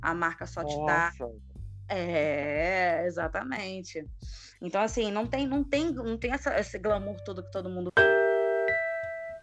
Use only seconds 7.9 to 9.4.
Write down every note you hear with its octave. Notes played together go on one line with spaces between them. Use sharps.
G4 A#4 E5 G6
B6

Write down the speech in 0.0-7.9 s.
A marca só te dá. É, exatamente. Então, assim, não tem, não tem, não tem essa, esse glamour todo que todo mundo